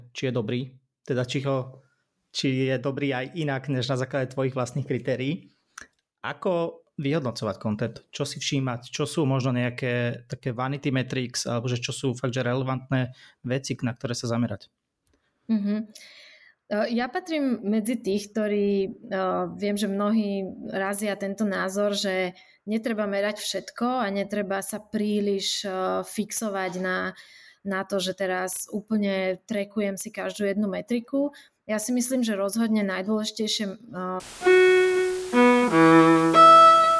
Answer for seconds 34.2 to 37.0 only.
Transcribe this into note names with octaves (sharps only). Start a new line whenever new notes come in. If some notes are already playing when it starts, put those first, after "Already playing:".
F#4
B3
E3
E5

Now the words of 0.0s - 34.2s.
či je dobrý. Teda či, ho, či je dobrý aj inak, než na základe tvojich vlastných kritérií. Ako vyhodnocovať content? Čo si všímať? Čo sú možno nejaké také vanity metrics, alebo že čo sú fakt, že relevantné veci, na ktoré sa zamerať? Uh-huh. Ja patrím medzi tých, ktorí viem, že mnohí razia tento názor, že netreba merať všetko a netreba sa príliš fixovať na, na to, že teraz úplne trekujem si každú jednu metriku. Ja si myslím, že rozhodne najdôležitejšie